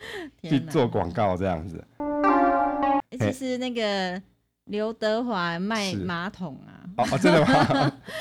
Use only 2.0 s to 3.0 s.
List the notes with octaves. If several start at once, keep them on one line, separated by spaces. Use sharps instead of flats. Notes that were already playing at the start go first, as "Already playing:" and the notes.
Already playing: D4
G4
C#4 F4
D4
C#4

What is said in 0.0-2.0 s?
去做广告这样子。